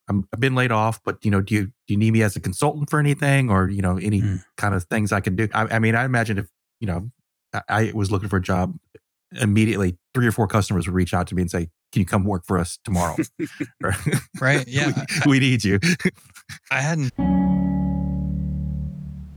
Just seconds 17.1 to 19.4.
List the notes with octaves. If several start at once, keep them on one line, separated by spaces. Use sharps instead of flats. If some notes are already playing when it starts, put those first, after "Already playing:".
D2 F#3 C#4